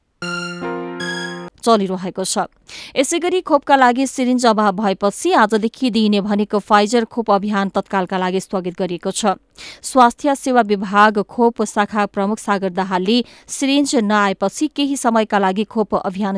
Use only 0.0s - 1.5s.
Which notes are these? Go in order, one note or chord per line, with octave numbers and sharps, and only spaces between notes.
F3 F6
C4 F4 A#4
F3 G#6